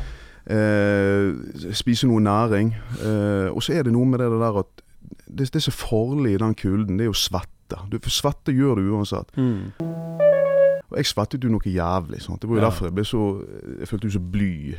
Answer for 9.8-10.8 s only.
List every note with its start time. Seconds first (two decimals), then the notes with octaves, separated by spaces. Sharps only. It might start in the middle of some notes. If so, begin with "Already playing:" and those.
Already playing: E3
10.20 D5
10.32 C#5
10.45 C#5
10.57 C#5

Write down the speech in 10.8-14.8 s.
Og jeg svettet jo noe jævlig. Sant? Det var jo Ja. derfor jeg ble så Jeg følte jo så bly.